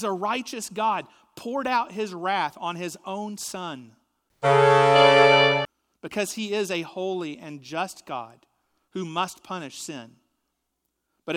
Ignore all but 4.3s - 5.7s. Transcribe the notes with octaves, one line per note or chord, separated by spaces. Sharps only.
C#3 A4
D5